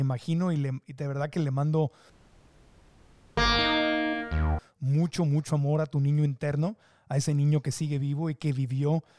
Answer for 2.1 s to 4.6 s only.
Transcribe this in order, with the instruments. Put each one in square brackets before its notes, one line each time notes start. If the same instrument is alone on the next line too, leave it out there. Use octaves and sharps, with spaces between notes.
[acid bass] G1 [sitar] A#3
[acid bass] D#4
D#2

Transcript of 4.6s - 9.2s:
mucho, mucho amor a tu niño interno, a ese niño que sigue vivo y que vivió